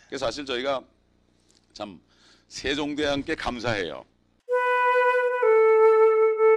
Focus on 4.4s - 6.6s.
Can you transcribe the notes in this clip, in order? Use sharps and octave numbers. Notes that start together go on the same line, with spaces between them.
B4
B4
A4
A4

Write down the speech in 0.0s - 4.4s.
그래서 사실 저희가 참 세종대왕께 감사해요.